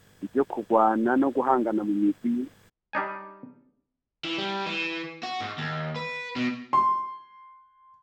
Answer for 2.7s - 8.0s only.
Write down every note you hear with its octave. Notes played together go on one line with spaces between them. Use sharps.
G3 D4 D#4 G#5
E3
G3
E3
F#4
G#2
D#2
B4
B2
C6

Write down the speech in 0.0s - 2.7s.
ibyo kurwana no guhangana mu migwi